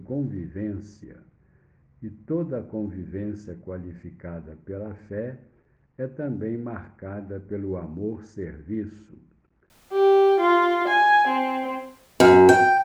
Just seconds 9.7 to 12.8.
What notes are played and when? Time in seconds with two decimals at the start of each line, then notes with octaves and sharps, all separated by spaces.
9.92 G4
10.40 F4
10.88 G#5
11.28 C4
12.20 F#2
12.49 G5